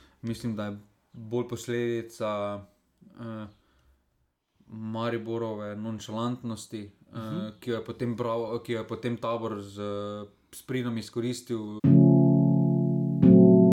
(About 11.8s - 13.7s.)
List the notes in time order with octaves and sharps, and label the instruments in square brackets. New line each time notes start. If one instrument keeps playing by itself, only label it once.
[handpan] C#3 F3 A3 C#4
A#2 F#3 A3 C4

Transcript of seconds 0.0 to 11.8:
mislim, da je bolj posledica eh, Mariborove nonšalantnosti, uh -huh. ki, jo je potem bral, ki jo je potem tabor z, s pridom izkoristil